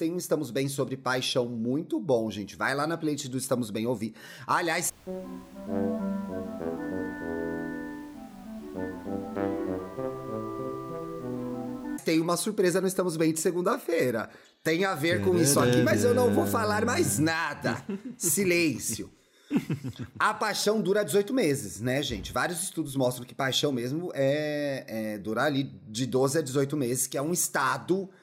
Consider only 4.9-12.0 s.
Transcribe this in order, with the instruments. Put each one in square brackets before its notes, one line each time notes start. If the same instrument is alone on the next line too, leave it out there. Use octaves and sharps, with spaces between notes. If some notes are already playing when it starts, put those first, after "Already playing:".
[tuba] F#3
[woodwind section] C4 E4
G3
[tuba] G2 [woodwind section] A3
[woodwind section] G3
[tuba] F#2 [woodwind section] A3
[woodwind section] A3 C4
[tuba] E2 [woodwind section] A3 C4
[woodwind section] B3 D4
[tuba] F#2 [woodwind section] B3 D4
[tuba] E2
[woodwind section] A3 C4
G3 B3
A3
D4 F#4
[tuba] F#2 [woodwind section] B3 D4
[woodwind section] C4 E4
[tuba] G2 [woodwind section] A3 C4
[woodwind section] A3 C4
[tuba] G2 [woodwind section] C4 E4
[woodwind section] D4 F#4
[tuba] F#2
[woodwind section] E4 G4
[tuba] C3 [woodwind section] E4 G4
[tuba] A2
C3
E3
[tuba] B2 [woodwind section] D4 F#4
[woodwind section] C4 E4
A3 C4
B3 D4
C4
B3 D4